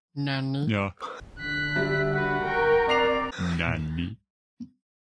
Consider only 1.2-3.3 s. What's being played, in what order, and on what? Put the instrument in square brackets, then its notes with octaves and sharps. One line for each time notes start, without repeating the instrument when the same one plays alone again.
[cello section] D3 [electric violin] F#6 B6
[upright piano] G3 [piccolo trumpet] E5
[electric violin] F#4 B4 [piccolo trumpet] F#5
[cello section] A#4 [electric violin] G5 C#6
[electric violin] C4 [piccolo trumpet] D5 [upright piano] A#5 C7 F7